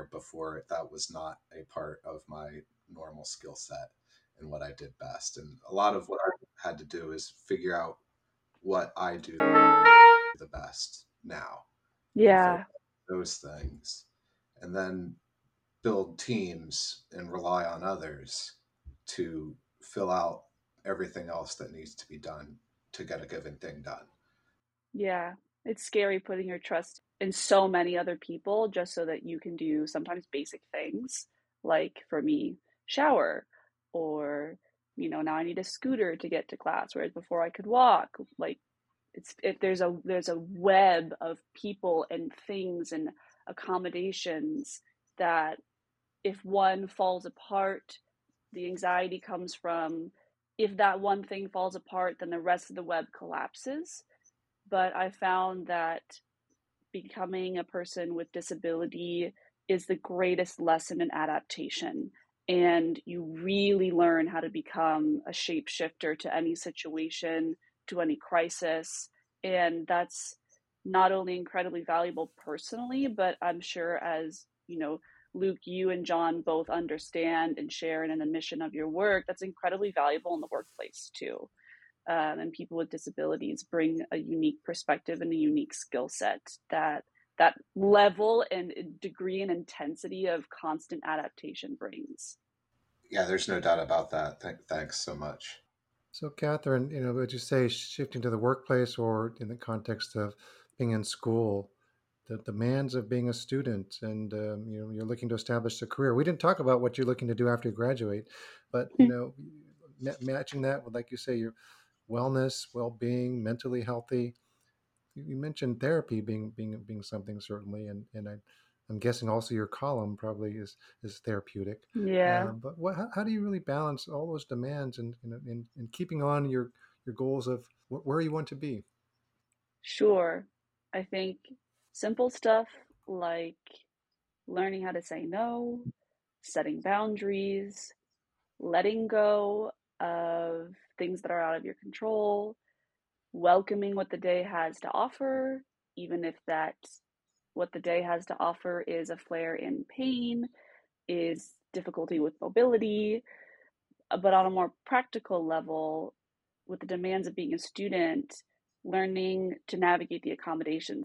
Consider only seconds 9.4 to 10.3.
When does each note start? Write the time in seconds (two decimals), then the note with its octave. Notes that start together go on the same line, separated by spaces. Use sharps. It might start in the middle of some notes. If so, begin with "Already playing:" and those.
Already playing: D#3 G#3 C#4
9.53 A4
9.85 A#4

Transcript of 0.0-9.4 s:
before that was not a part of my normal skill set and what I did best. And a lot of what I had to do is figure out what I do